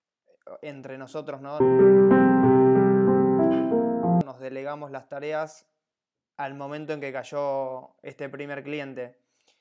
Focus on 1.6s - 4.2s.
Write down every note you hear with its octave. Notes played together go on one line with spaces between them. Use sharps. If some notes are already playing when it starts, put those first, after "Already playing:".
Already playing: C3 C4
G3
C4
C3
G3
C4
E4
A#3
F3